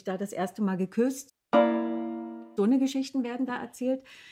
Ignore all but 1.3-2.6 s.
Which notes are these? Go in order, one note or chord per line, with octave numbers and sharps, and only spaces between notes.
A#3 E4 D5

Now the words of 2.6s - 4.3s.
So eine Geschichten werden da erzählt.